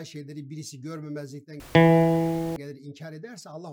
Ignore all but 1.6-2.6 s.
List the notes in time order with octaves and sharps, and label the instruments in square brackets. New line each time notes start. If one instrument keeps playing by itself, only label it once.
[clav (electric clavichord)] E3